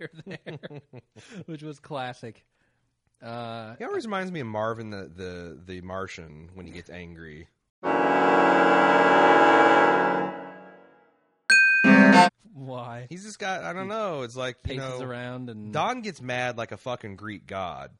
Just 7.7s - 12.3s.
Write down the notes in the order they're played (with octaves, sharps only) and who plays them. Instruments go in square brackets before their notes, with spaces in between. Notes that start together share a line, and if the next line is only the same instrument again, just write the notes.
[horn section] F#2 A#2 D3 E3 F#3 E4
[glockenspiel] G6 D#7
[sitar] E2 C3 [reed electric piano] G3 G#3 C4
[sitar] E3 F3 A4